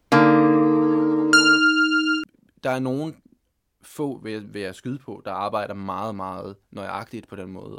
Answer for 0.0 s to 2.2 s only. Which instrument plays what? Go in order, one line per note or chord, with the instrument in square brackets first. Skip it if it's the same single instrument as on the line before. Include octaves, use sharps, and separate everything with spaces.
[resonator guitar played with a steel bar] D3 A#3 [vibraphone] D#4
[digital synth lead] F6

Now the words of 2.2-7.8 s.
der er nogen få, vil jeg, vil jeg skyde på, der arbejder meget, meget nøjagtigt på den måde,